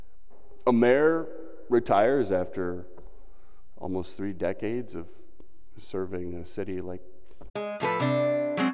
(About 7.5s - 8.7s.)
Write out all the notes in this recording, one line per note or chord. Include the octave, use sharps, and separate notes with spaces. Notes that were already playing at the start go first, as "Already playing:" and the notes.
G#3
A2 F3 A4 B4
C3 D4
F#3 G#3 C4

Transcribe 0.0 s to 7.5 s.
A mayor retires after almost three decades of serving a city like